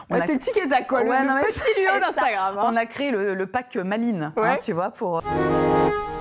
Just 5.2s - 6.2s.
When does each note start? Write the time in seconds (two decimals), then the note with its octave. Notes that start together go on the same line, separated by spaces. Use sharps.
5.24 F2 D#3 G#4
5.36 F#4
5.48 G#4
6.04 D#3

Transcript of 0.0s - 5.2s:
on C'est ticket à quoi ouais, le, non, petit lieu d'Instagram. Hein. On a créé le, pack Maline, hein, tu vois, pour.